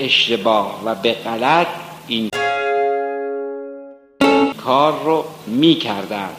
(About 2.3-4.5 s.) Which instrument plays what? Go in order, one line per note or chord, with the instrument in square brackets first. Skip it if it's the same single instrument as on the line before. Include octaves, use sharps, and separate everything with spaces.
[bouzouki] C#4 G#4 F5
[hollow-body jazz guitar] C#4 A4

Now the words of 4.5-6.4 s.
کار رو می